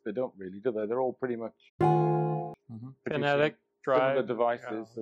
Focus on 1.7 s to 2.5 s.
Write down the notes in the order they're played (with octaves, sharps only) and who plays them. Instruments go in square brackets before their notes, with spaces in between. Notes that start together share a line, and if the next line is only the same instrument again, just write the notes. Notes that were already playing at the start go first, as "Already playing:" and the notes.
[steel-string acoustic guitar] D2 F#5 G#5 [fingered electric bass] D#3 [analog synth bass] F4